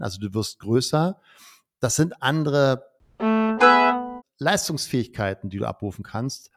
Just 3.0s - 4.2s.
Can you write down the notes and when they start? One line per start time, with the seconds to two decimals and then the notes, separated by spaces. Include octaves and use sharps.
3.20 A3
3.60 B3 G#4 B4 E5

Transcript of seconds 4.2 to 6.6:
Leistungsfähigkeiten, die du abrufen kannst.